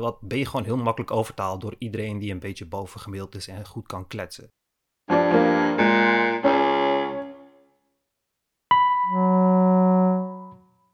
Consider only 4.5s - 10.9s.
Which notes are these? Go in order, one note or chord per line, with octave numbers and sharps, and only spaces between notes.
G2 F3 D4
F3 A#3
A#2 G#3
C#2 C#4
B5
F#3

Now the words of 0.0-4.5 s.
wat, ben je gewoon heel makkelijk over te halen door iedereen die een beetje bovengemiddeld is en goed kan kletsen.